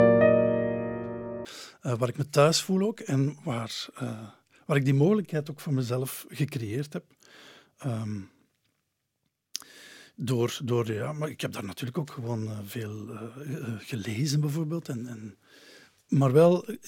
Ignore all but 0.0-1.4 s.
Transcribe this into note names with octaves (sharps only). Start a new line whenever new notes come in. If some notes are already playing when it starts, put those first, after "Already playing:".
Already playing: A#2 F#3 A#3 D5
D#5